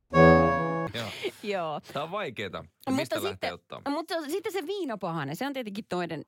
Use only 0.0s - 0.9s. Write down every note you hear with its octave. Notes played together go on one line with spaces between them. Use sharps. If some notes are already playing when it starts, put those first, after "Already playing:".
E2 C#5
C#3
E3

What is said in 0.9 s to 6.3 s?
Joo. Joo. Tämä on vaikeeta. Mistä lähtee sitten, ottaa? mutta sitten se viinapahanen, se on tietenkin toinen.